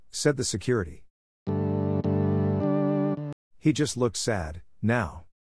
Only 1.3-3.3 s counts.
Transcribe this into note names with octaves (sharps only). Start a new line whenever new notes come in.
G2 D3 A3
G2 D3 A3
D3 G3 D4
D3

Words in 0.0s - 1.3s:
said the security.